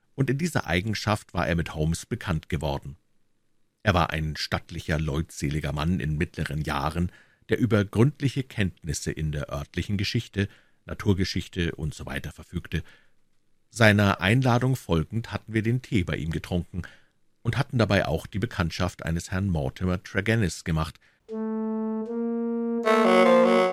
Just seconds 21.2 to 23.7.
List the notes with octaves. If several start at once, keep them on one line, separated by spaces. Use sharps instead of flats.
A3
A#3
A3 A#3
F#3
F3
F#3